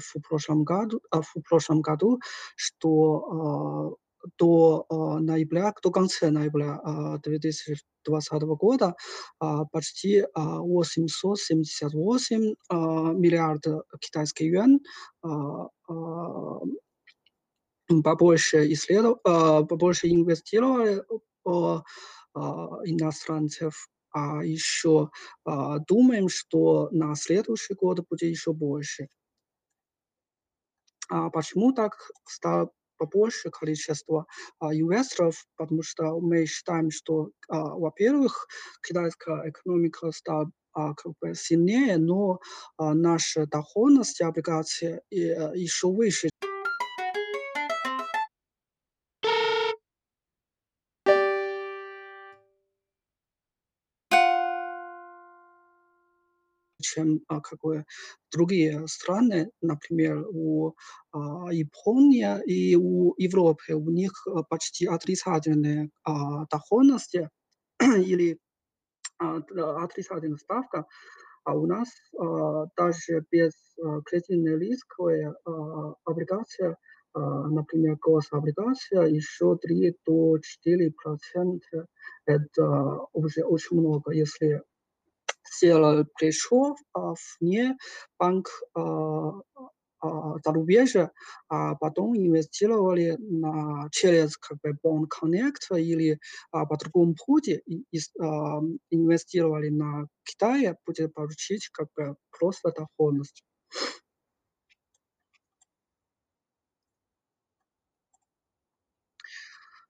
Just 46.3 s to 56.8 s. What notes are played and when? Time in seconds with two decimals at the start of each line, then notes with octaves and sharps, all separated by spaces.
46.42 G4
46.65 F6
46.80 B5
46.98 F#4
47.14 G#4
47.34 C#5
47.55 D4
47.70 E5
47.85 C4
47.99 E5
48.14 A5
49.25 A4 A#4
51.06 G4 D5
54.11 F4 F#5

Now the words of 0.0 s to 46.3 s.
в прошлом году, а, в прошлом году что а, до а, ноября, до конца ноября а, 2020 года а, почти а, 878 а, миллиардов китайских юань а, а, побольше исследов, а, побольше инвестировали а, иностранцев, а еще а, думаем, что на следующий год будет еще больше. А почему так стало побольше количество инвесторов? Потому что мы считаем, что, а, во-первых, китайская экономика стала а, как бы сильнее, но а, наша доходность облигаций а, еще выше,